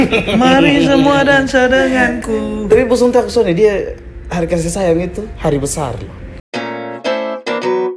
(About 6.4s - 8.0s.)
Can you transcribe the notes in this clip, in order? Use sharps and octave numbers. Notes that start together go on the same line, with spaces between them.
A#2 A3 A#3 C#4
A3 C#4 E4 C5 D5 E5
E3 A#3 C4 D4
E2 F#3 B4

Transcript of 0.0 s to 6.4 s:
Mari semua dansa denganku. Tapi bos untuk aku soalnya dia hari kasih sayang itu hari besar loh.